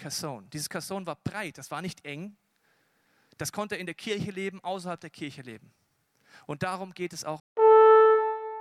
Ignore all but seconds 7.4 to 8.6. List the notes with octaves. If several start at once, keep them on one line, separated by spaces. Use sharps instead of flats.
A4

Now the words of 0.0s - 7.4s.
Kasson. Dieses Kasson war breit, das war nicht eng. Das konnte er in der Kirche leben, außerhalb der Kirche leben. Und darum geht es auch